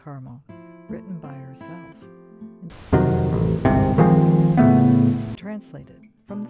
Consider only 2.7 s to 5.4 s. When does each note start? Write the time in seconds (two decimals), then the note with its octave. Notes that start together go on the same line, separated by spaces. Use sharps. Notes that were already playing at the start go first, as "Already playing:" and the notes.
2.92 F2 C3 D#3 F#3
3.33 A1
3.65 G1 C2 G#2 C3
3.98 D#3 F3 G#3 C4
4.57 A2 C#3 A3 B3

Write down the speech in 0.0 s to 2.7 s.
Carmel, written by herself and